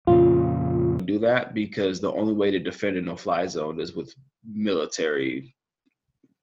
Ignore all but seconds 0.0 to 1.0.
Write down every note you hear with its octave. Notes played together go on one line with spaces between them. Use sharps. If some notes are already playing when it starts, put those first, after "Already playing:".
F2 A#2 C#3 F4